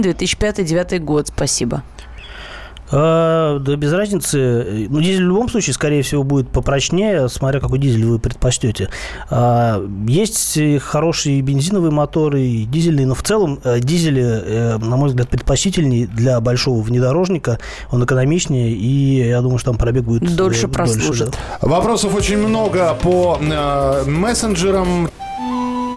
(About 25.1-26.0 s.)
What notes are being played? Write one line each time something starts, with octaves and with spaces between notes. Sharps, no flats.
G5
B3 A5
C6
B5
B5